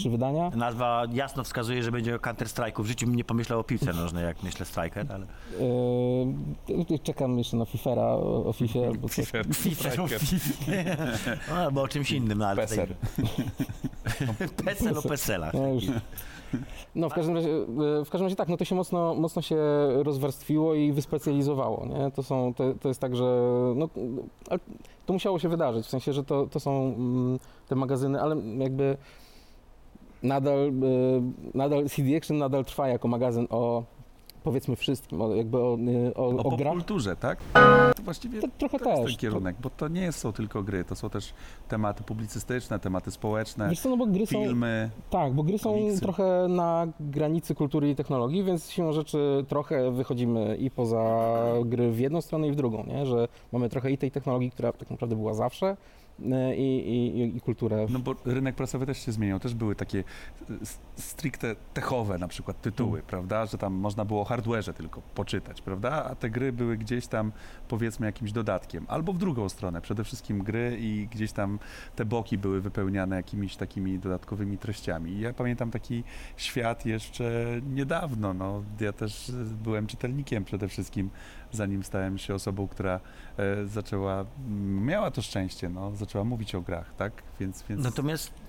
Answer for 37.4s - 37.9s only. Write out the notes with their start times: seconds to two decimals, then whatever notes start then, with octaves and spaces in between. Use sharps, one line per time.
37.55 C#3 G#3 B3 D#6 F#6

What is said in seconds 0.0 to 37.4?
trzy wydania. Nazwa jasno wskazuje, że będzie o Counter Strike'u. W życiu bym nie pomyślał o piłce nożnej, jak myślę Striker, ale... E, Czekam jeszcze na Fifera, o, o FIFA. FIFA, o FIFA. Albo o czymś innym, no ale... Peser. Pesel o peselach. No, już. no w każdym razie, e, w każdym razie tak, no to się mocno, mocno się rozwarstwiło i wyspecjalizowało, nie? To są, to, to jest tak, że no, to musiało się wydarzyć, w sensie, że to, to są mm, te magazyny, ale jakby nadal, e, nadal CD Action nadal trwa jako magazyn o powiedzmy wszystkim, o, jakby o, e, o, O o grach. popkulturze, tak?